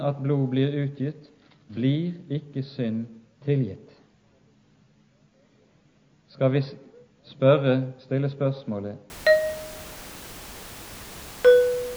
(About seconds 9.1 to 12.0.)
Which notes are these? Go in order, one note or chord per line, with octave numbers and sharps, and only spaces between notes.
D#5
B4